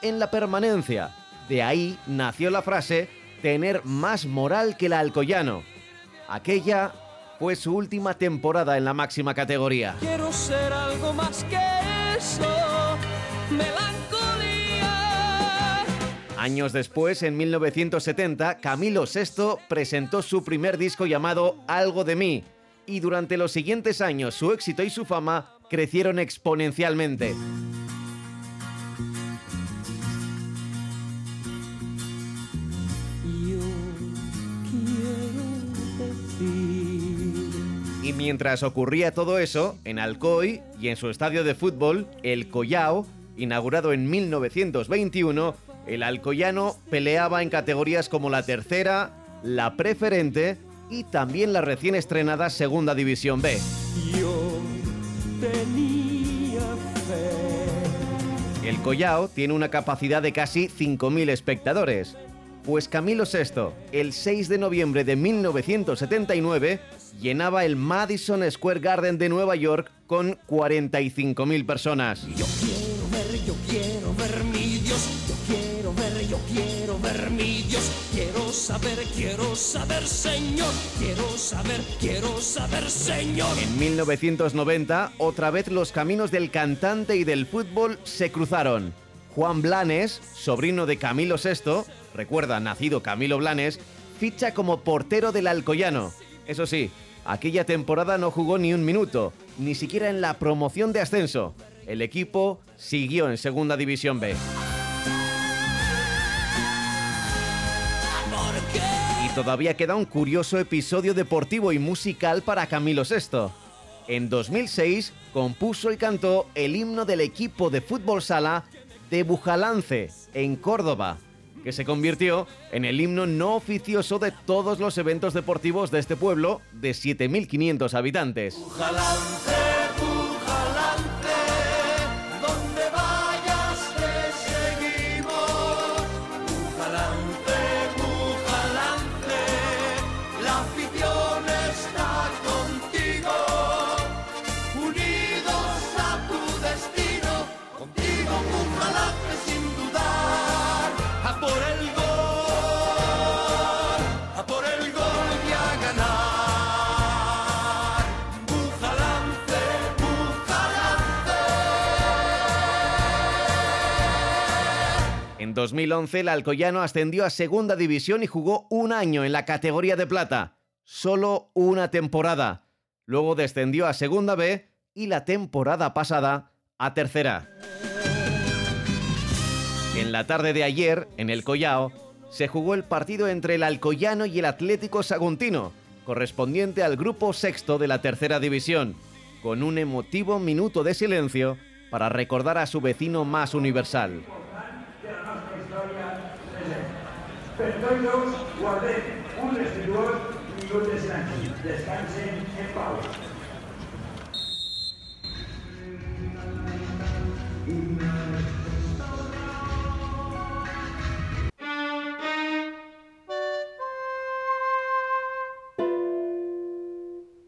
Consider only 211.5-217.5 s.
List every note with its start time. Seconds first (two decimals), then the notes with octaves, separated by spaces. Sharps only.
211.62 D4
212.23 D#4
213.29 F#4 D5
213.80 C5 C6
215.78 F4 B4 D5 E5